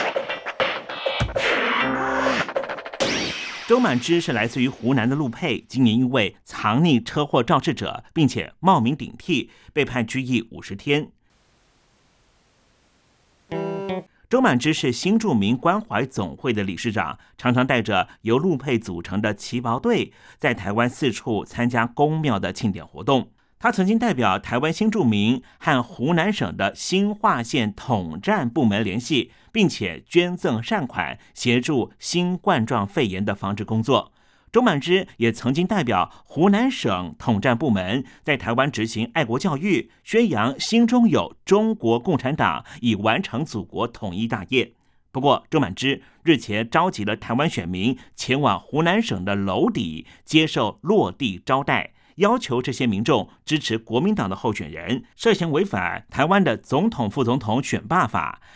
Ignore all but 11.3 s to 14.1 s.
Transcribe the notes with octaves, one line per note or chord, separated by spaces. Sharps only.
E3 G3
F#3